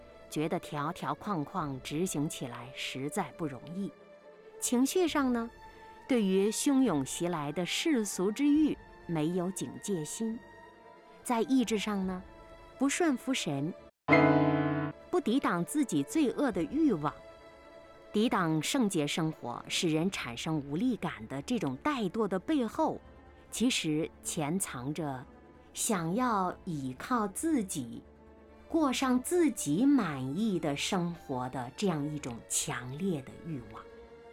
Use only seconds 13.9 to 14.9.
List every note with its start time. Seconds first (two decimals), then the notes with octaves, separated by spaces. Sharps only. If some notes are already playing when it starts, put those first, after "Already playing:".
14.08 F#2 D3 D#4 B4 E5 C7